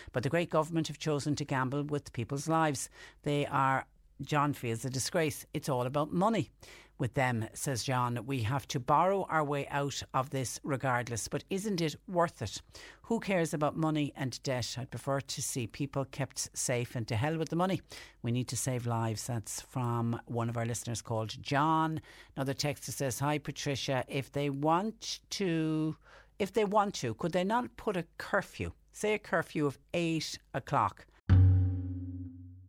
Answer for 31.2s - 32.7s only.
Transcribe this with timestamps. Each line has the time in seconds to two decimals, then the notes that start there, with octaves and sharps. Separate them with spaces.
31.29 F#2 C4